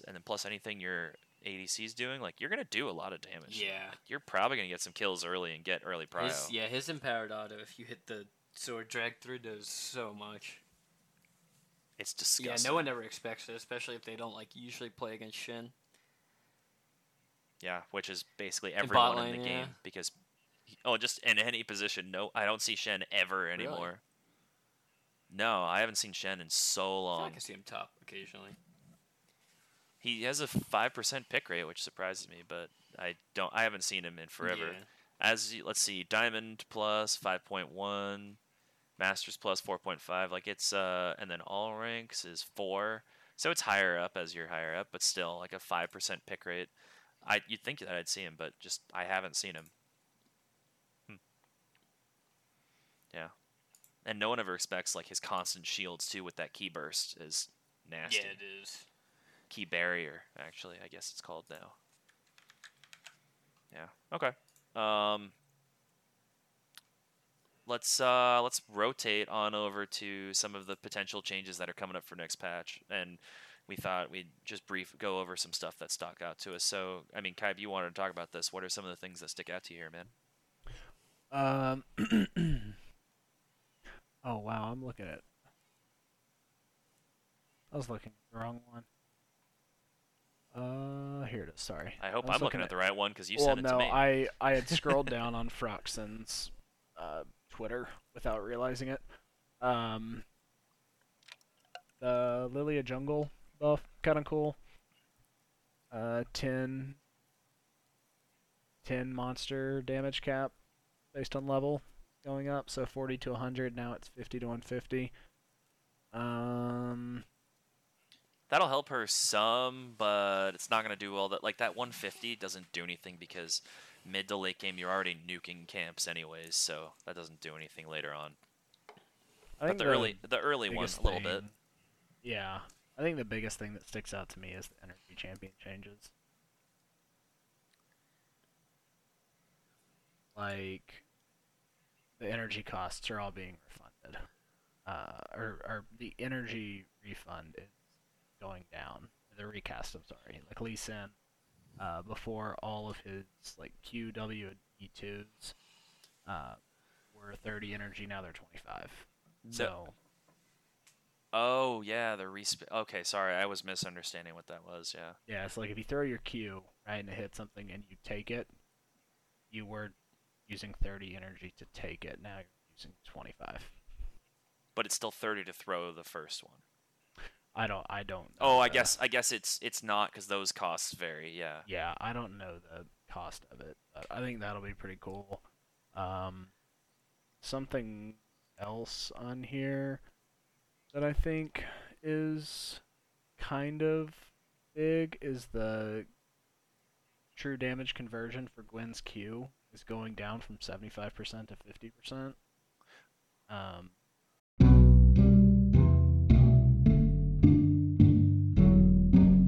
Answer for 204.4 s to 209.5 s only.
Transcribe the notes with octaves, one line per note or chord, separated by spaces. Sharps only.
B1 B2 F#3 C4
C2 B2 G3
E2 C3 E3
C2 B2 A3
F#1 F#2 D3 A3
F#2 D3 A3 D4
G2 D3 A3 D4
E1 E2 D3 F#3
F#1 F#2 F#3 C4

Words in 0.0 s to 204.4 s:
and then plus anything your ADC's doing, like you're gonna do a lot of damage. Yeah. Like, you're probably gonna get some kills early and get early prio. His, yeah, his empowered auto, if you hit the sword drag through, does so much. It's disgusting. Yeah, no one ever expects it, especially if they don't like usually play against Shen. Yeah, which is basically everyone in the yeah. game because oh, just in any position. No, I don't see Shen ever anymore. No, I haven't seen Shen in so I long. like I can see him top occasionally. He has a five percent pick rate, which surprises me, but I don't. I haven't seen him in forever. Yeah. As let's see, Diamond plus five point one, Masters plus four point five. Like it's uh, and then all ranks is four, so it's higher up as you're higher up, but still like a five percent pick rate. I you'd think that I'd see him, but just I haven't seen him. Hmm. Yeah, and no one ever expects like his constant shields too with that key burst is nasty Yeah, it is. Key barrier actually i guess it's called now yeah okay um let's uh let's rotate on over to some of the potential changes that are coming up for next patch and we thought we'd just brief go over some stuff that stuck out to us so i mean kai if you wanted to talk about this what are some of the things that stick out to you here man Um. oh wow, I'm looking at. I was looking at the wrong one. Uh, here it is. Sorry. i hope I i'm looking at the right one because you well, sent it no, to me I I had scrolled down on Phroxzon's uh, Twitter without realizing it. Um, the Lilia Jungle buff, kind of cool. Uh, 10, 10 monster damage cap based on level going up, so 40 to 100. Now it's 50 to 150. Um, That'll help her some, but it's not going to do all that. Like that 150 doesn't do anything because mid to late game you're already nuking camps anyways, so that doesn't do anything later on. I But think the early the early ones a little bit. Yeah, I think the biggest thing that sticks out to me is the energy champion changes. Like, the energy costs are all being refunded, uh, or or the energy refund is going down. The recast, I'm sorry. Like Lee Sin, uh, before all of his like QW and E2s uh, were 30 energy, now they're 25. So, Oh yeah, the resp. Okay, sorry, I was misunderstanding what that was. Yeah. Yeah, it's like if you throw your Q right and it hits something and you take it, you were using 30 energy to take it. Now you're using 25. But it's still 30 to throw the first one. I don't. I don't. know Oh, I the- guess I guess it's it's not because those costs vary. Yeah. Yeah, I don't know the cost of it, but I think that'll be pretty cool. Um, something else on here that I think is kind of big is the true damage conversion for Gwen's Q is going down from 75% to 50%. Um,